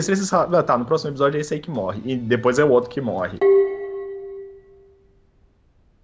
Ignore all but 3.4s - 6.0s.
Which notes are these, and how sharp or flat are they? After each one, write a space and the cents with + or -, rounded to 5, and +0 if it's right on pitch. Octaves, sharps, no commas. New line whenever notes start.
G4 +0 F5 +0